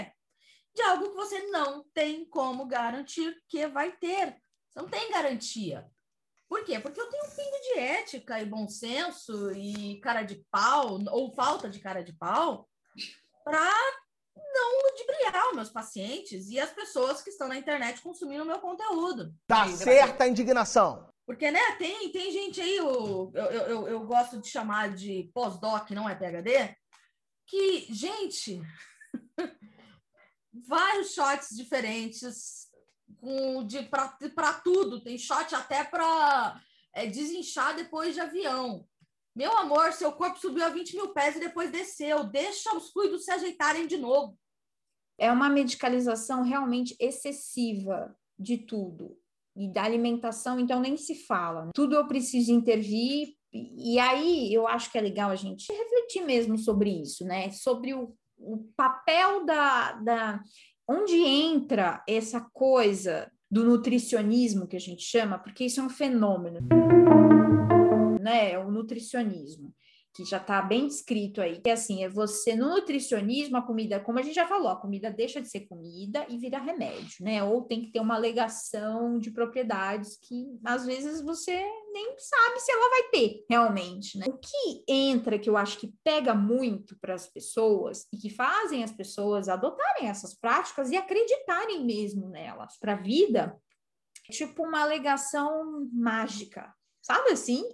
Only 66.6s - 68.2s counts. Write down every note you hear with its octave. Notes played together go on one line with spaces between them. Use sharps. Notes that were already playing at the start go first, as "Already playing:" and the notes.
Already playing: B2
B2 E4
B2 F4
E4
A3 D#4
A3 D#4
A2
A3 F4
A3